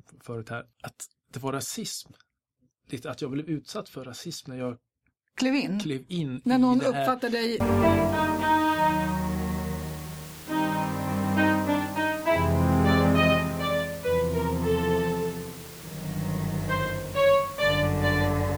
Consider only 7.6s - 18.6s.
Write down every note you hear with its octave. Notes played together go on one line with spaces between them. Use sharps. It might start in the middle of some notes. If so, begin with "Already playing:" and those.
Already playing: G1 F#2 D3 G3 A#3
E4
D#4
D#4
D#2 D#3 F#3
G2 D#3 G3 C4 D#4
D#4
D4
D#4
F2 C3 E3 G#3 C4 E4
D5
D#5
D5
E2 C3 F3 B4
A#4
A4
G1 F#2 D#3 F#3
C5
C#5
G1 F#2 D3 D5
D5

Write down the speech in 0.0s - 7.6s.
förut här, att det var rasism. Lite att jag blev utsatt för rasism när jag Klev in. klev in När någon här. uppfattar dig...